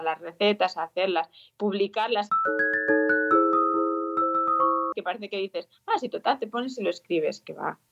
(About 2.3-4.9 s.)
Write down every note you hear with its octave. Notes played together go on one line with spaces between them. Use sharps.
E6
D#4 A4 C#5 F#6
G#6
A6
D#4 A4 C#5 G#6
F#6
E4 G#4 C5 E6
D#6
E4 G#4 C5
E4 C5 E6
E6
D#6
E4 C5 C#6